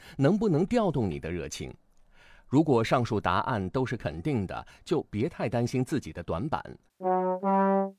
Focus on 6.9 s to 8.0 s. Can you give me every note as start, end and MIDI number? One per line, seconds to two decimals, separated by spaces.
7.02 7.33 54
7.44 7.84 55